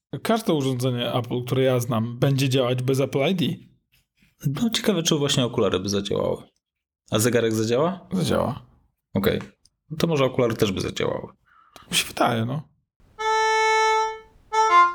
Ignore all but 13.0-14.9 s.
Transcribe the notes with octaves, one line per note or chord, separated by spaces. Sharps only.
A4
A4
F4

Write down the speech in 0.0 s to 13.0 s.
Każde urządzenie Apple, które ja znam, będzie działać bez Apple ID. No ciekawe, czy właśnie okulary by zadziałały. A zegarek zadziała? Zadziała. Okej. Okay. No to może okulary też by zadziałały. Mi się wydaje, no.